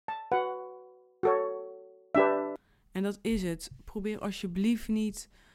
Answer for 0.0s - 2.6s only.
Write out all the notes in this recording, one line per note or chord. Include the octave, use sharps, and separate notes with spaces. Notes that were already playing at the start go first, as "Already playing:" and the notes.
A5
F#4 B4 F#5
F#4 A4 C#5
D4 G4 B4 E5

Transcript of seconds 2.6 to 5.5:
En dat is het. Probeer alsjeblieft niet